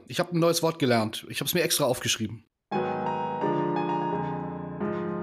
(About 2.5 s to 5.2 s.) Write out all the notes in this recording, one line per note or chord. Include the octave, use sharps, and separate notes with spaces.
G#2 D#3 F#3 B3 G#5
A#5
D3 F3 G#3 D4 A#5
G#5
A#5
G#5
F2 D3 G#3
G#2 F3 G#3 D#4